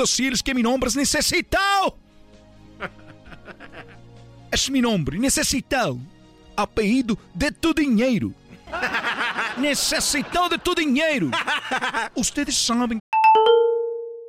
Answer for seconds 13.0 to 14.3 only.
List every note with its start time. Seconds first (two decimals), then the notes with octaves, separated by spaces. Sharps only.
13.13 A5
13.24 A5
13.35 A4
13.46 A#4